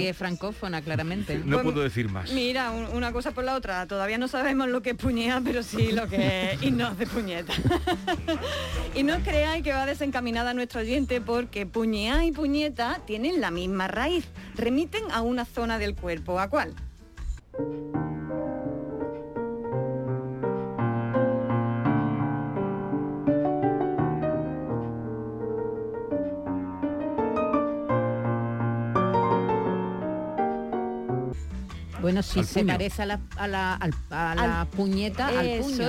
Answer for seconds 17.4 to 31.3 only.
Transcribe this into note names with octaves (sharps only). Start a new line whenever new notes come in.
C5
D3 A#4
D#2
D#4 C5
D5
C4 C5
D3
A4
D4 A#4
A#3 A#4
A#4
C3 C4 C5
C3
G3 A#4
A#2
A#2 C4 C5
A#2
D2
D2
G3
D3
D3 D4 D5
F#4 F#5
D3 G4 G5
F#4 F#5
D#2 F#4 F#5
D#4 D#5
D#2
C4 C5
A#2 A#4
A3
A3 A#4
A4
A#4
A3 A#4
A#4
F#2 D4 D5
F#2
D4 D5
D#4 D#5
A#3 A4 A5
D#5 D#6
D4 D5 D6
A#2 C5 C6
A#2
A#2
F#3 D5 D6
A#4 A#5
C6
F#3 A#4 A#5
A4 A5
F#3
D#4
A#3 G4 G5
A#3 F#4 F#5
C3 F#4 F#5